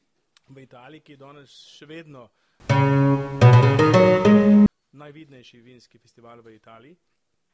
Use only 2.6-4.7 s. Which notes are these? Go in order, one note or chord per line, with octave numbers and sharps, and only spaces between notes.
C#3
B2
B2
C#3
D#3
F#3
G#3